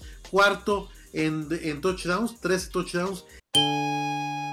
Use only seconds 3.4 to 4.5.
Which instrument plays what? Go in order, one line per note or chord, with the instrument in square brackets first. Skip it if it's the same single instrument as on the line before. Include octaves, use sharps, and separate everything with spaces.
[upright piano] D3 [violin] G#5 [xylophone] G7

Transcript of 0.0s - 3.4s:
cuarto en, touchdowns, 13 touchdowns